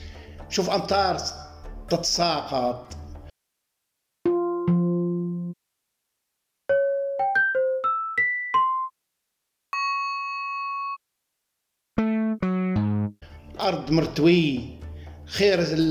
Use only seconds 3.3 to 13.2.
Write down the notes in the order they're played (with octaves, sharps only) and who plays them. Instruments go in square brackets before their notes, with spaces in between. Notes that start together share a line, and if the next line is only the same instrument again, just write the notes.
[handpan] F4
F3
[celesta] C#5
G5
G6
C5
E6
B6
C6
[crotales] C#6
[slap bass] A3
F#3
G#2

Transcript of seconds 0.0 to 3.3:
شوف أمطار تتساقط